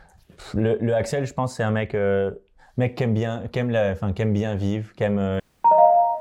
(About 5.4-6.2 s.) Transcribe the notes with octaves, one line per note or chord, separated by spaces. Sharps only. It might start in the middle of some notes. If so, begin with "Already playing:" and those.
A#5
D#5
F5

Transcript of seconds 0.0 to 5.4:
Le, le Axel, je pense, c'est un mec, euh, mec qui aime bien, qui aime la, enfin, qui aime bien vivre, qui aime euh,